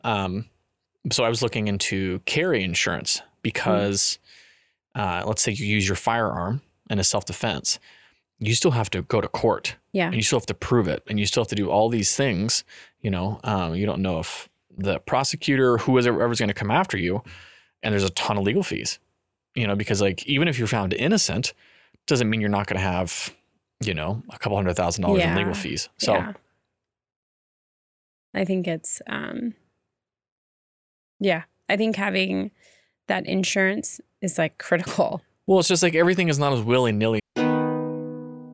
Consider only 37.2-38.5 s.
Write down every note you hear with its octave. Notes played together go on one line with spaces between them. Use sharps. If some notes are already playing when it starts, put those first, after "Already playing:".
D#3 B3 D#4 B4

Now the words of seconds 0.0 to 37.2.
Um, so I was looking into carry insurance because, uh, let's say you use your firearm in a self defense, you still have to go to court yeah and you still have to prove it and you still have to do all these things. You know, um, you don't know if the prosecutor, who is ever's going to come after you, and there's a ton of legal fees. You know, because like even if you're found innocent, doesn't mean you're not going to have, you know, a couple hundred thousand dollars in legal fees. So yeah i think it's um yeah i think having that insurance is like critical well, it's just like everything is not as willy nilly